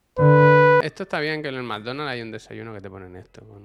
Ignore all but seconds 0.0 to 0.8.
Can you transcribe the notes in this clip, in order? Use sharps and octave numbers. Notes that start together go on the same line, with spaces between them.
D3 B4